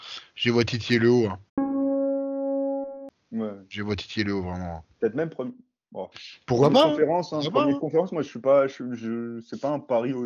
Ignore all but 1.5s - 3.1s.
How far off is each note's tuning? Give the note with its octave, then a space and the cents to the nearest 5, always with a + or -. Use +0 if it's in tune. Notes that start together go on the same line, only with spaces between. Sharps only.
C#4 -20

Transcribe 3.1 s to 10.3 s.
Ouais. Je vois titiller le haut vraiment. Peut-être même premier. Bon. Pourquoi pas? conférence, hein, Pourquoi première conférence, moi je suis pas, je, je c'est pas un pari.